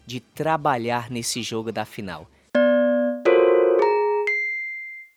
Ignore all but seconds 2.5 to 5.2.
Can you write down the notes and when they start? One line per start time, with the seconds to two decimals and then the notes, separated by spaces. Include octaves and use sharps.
2.55 B3 D5
3.25 F4 F#4 A4 A#4 C5 C#5
3.79 G#4 A#5
4.27 C7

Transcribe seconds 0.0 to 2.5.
de trabalhar nesse jogo da final.